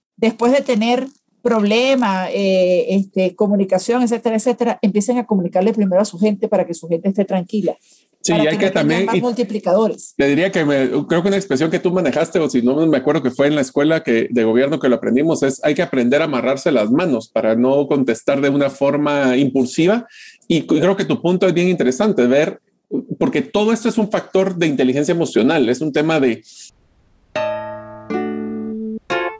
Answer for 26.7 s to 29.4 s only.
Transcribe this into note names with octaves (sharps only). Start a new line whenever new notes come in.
A2 D#5 A5
A3 D4 F#4
F4 F#4 A4 C5 F5 G#5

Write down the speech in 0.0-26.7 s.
después de tener problema, eh, este, comunicación, etcétera, etcétera, empiecen a comunicarle primero a su gente para que su gente esté tranquila. Sí, hay que, también. Más multiplicadores. Le diría que creo que una expresión que tú manejaste, o si no me acuerdo que fue en la escuela que, de gobierno que lo aprendimos, es hay que aprender a amarrarse las manos para no contestar de una forma impulsiva. Y creo que tu punto es bien interesante, ver, porque todo esto es un factor de inteligencia emocional, es un tema de